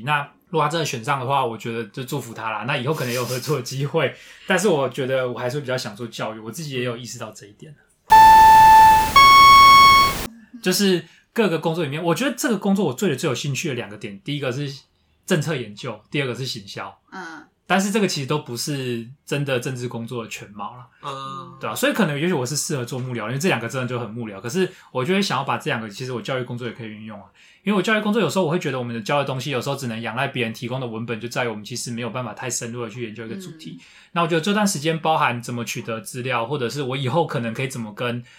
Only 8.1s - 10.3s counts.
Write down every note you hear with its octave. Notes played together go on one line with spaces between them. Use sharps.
A5
C#6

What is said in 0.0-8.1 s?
那如果他真的选上的话，我觉得就祝福他啦。那以后可能有合作的机会，但是我觉得我还是比较想做教育。我自己也有意识到这一点，